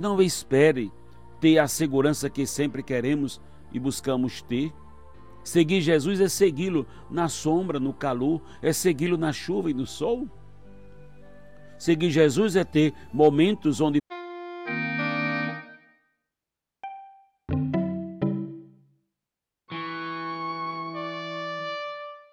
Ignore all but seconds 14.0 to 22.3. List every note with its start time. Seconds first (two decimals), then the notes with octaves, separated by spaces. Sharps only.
14.11 F4
14.67 D#3 A#3 C4 D#4 D7
14.98 D4
16.83 G5
17.49 F2 D3 C4
17.74 F#3 E4 E5
18.22 C#3 G3 E4
19.72 E3 C#6
20.95 D5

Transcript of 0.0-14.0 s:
não espere ter a segurança que sempre queremos e buscamos ter. Seguir Jesus é segui-lo na sombra, no calor, é segui-lo na chuva e no sol. Seguir Jesus é ter momentos onde